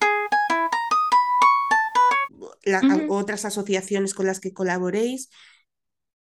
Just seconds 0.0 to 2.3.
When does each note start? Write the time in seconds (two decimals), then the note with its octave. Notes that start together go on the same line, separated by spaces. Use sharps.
0.01 G#4
0.32 G#5
0.50 E4
0.72 A#5
0.91 D#6
1.12 B5
1.42 C#6
1.71 A5
1.95 B4
2.11 C#5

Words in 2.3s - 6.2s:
otras asociaciones con las que colaboréis?